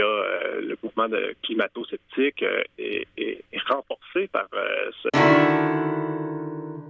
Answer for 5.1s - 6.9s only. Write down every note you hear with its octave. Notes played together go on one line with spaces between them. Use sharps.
D3 D#3 E4 F#4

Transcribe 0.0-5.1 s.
a euh, le mouvement de climato-sceptique est, renforcé par